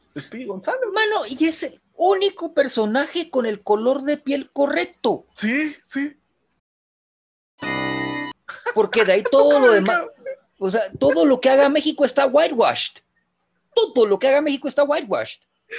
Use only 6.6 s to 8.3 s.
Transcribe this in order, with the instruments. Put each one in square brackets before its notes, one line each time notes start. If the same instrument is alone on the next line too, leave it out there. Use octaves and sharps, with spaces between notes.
[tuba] C2 [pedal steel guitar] D4 D5 D#5 [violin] B5 [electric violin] A#6 C7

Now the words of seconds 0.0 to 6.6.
Speedy González? Mano, y es el único personaje con el color de piel correcto. Sí, sí.